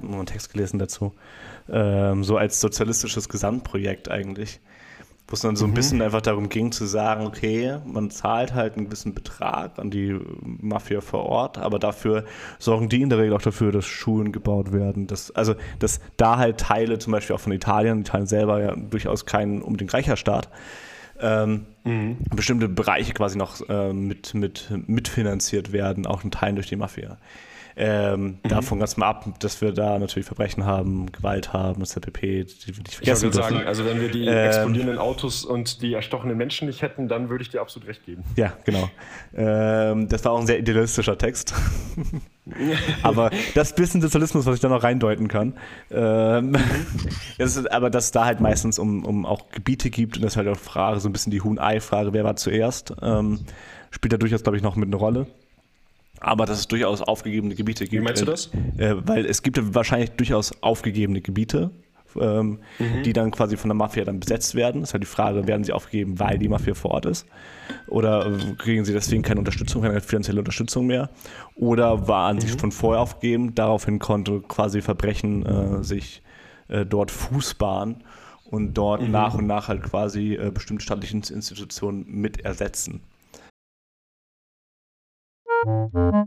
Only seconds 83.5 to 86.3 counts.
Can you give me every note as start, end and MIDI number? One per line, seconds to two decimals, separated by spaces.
85.49 85.61 70
85.64 85.84 45
85.93 86.08 41
86.12 86.20 56